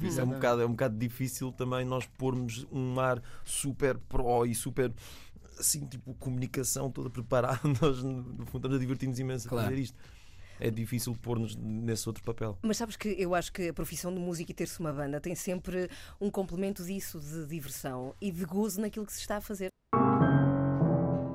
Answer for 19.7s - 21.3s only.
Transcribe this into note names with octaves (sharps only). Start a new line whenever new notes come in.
G#2 C3 A#3 G#5 C#6 E6
F#1 C#4 G6
F1 E2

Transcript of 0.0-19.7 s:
por isso é, um bocado, é um bocado difícil também nós pormos um ar super pró e super assim, tipo, comunicação toda preparada. Nós no no fundo estamos a divertir-nos imenso Claro. a fazer isto. É difícil pôr-nos nesse outro papel. Mas sabes que eu acho que a profissão de música e ter-se uma banda tem sempre um complemento disso, de diversão e de gozo naquilo que se está a fazer.